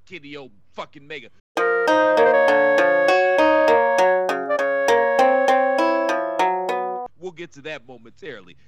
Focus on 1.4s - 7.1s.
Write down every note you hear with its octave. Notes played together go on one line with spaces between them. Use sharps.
F3 A#4
D#4 C5
A#3 C#5
C5
C#5
D3
F3
F#4
D#4
A#3
F#3
C#3
D5
C#3 C#5
A#3
C4
C4
E4
F3
F#3
B3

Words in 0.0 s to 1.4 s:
Kenny O fucking Mega.